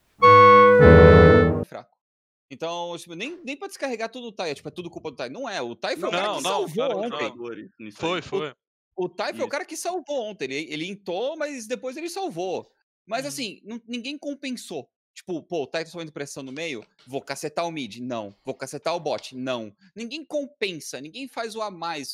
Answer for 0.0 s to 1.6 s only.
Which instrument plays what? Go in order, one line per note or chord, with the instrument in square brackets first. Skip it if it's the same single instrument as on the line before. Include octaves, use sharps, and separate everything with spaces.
[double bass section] G#2 [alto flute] B4 [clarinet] C#6
[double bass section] E2 G2 D#3 [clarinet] A4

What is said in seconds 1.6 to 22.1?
fraco. Então, tipo, nem, nem pra descarregar tudo o Tai, é, tipo, é tudo culpa do Tai. Não é, o Tai foi não, o cara que não, salvou ontem. Foi, foi. O Tai foi o cara que salvou ontem. Ele, ele intou, mas depois ele salvou. Mas uhum. assim, não, ninguém compensou. Tipo, pô, o tá sofrendo pressão no meio, vou cacetar o mid. Não. Vou cacetar o bot. Não. Ninguém compensa, ninguém faz o a mais.